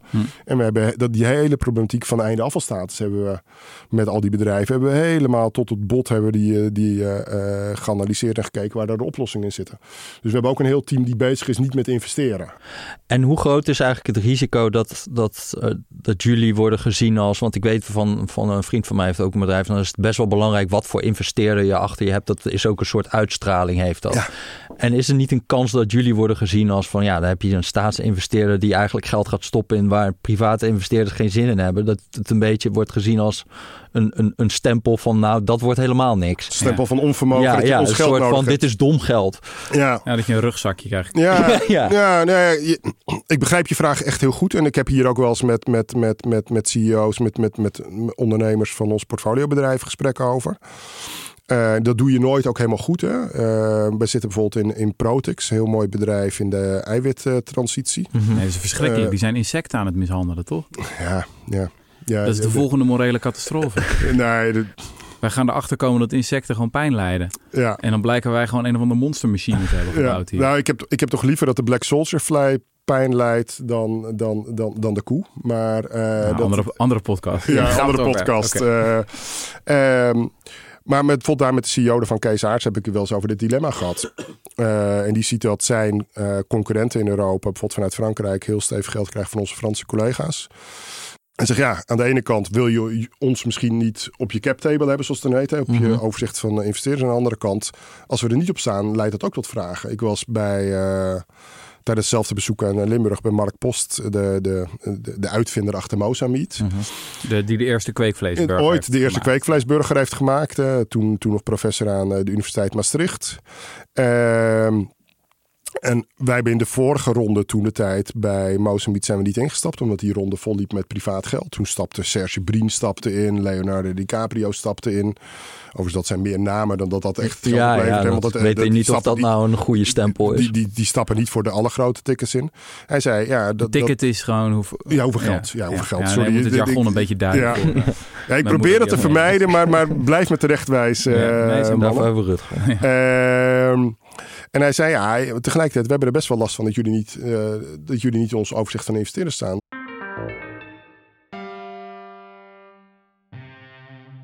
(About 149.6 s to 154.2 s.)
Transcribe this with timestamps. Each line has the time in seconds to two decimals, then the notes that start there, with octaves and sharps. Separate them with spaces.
149.72 C4
149.88 A#4
150.01 G3
150.17 A1
150.29 A4
150.42 D#4
150.61 A5
151.33 G3 F5
153.34 C3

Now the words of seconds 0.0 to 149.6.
Hm. En we hebben dat, die hele problematiek van einde afvalstatus hebben we met al die bedrijven hebben we helemaal tot het bot hebben die, eh, die eh, eh, geanalyseerd en gekeken waar daar de oplossingen in zitten. Dus we hebben ook een heel team die bezig is niet met investeren. En hoe groot is eigenlijk het risico dat, dat, dat jullie worden gezien als... Want ik weet van, van een vriend van mij heeft ook een bedrijf... dan is het best wel belangrijk wat voor investeerder je achter je hebt. Dat is ook een soort uitstraling heeft dat. Ja. En is er niet een kans dat jullie worden gezien als van... ja, dan heb je een staatsinvesteerder die eigenlijk geld gaat stoppen... in waar private investeerders geen zin in hebben. Dat het een beetje wordt gezien als een, een, een stempel van... nou, dat wordt helemaal niks. Stempel van onvermogen Ja, dat je ja ons een geld soort nodig van hebt. dit is dom geld. Ja, Ja, dat je een rugzakje krijgt. Ja, Ja. ja. nee, je- ik begrijp je vraag echt heel goed. En ik heb hier ook wel eens met, met, met, met, met CEO's, met, met, met ondernemers van ons portfoliobedrijf gesprekken over. Eh, dat doe je nooit ook helemaal goed. Hè? Eh, we zitten bijvoorbeeld in, in Protix, een heel mooi bedrijf in de eiwittransitie. Nee, dat is verschrikkelijk. Eh, Die zijn insecten aan het mishandelen, toch? Ja, ja. Ja Dat is de volgende morele catastrofe. Nee, dat- Wij gaan erachter komen dat insecten gewoon pijn lijden. ja. En dan blijken wij gewoon een of andere monstermachine te hebben Ja, gebouwd hier. nou, ik heb, ik heb toch liever dat de Black Soldier Fly pijn leidt dan, dan, dan, dan de koe. Maar eh, Nou, dat, andere, andere podcast. Ja, andere podcast. Eh, ehm, maar met, bijvoorbeeld daar met de CEO van Kees Aarts heb ik het wel eens over dit dilemma gehad. Eh, en die ziet dat zijn concurrenten in Europa, bijvoorbeeld vanuit Frankrijk, heel stevig geld krijgen van onze Franse collega's. En zeg ja, aan de ene kant wil je ons misschien niet op je cap table hebben, zoals het dan heet, hè, op je Mhm. overzicht van investeerders. Aan de andere kant, als we er niet op staan, leidt dat ook tot vragen. Ik was bij eh, tijdens hetzelfde bezoek aan Limburg bij Mark Post, de, de, de, de uitvinder achter Mozamiet. Mhm. de, die de eerste kweekvleesburger Ooit heeft de eerste gemaakt. kweekvleesburger heeft gemaakt. eh, toen, toen nog professor aan eh, de Universiteit Maastricht. Ehm, en wij hebben in de vorige ronde toen de tijd bij Mozambique zijn we niet ingestapt. Omdat die ronde vol liep met privaat geld. Toen stapte Serge Brien stapte in. Leonardo DiCaprio stapte in. Overigens dat zijn meer namen dan dat dat echt geld Ja, oplevert, ja dat, want weet eh, niet of dat die- nou een goede stempel is. Die, die, die stappen niet voor de allergrote tickets in. Hij zei, ja, dat, De ticket is gewoon hoeveel... dat, ja hoeveel geld? Ja, hoeveel geld? Ja, Sorry, nee, moet het jargon ik- een beetje duidelijk Ja. Ja, ik probeer het te vermijden, maar, maar blijf me terechtwijzen. Ja, nee, eh. Daarvoor hebben we Rutger. Ehm, en hij zei, ja, tegelijkertijd, we hebben er best wel last van dat jullie niet, eh, dat jullie niet in ons overzicht van investeerders staan.